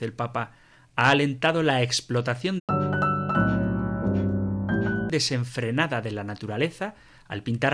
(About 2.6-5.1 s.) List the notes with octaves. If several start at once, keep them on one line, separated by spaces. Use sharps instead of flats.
G2 D3 F#3 E6
F#6
E6
E6
B1 A2 F#3 C4 F#6
G1 G2 F#3 C4
A1 A2 G3 G6
F#6